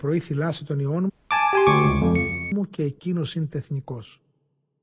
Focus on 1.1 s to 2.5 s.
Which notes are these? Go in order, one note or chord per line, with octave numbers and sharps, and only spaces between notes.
G#5 A5 D6
G4 G#5 C6
D2 C#6 D6
C#2
F2
C#7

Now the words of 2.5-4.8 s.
μου και εκείνος είναι τεθνικός.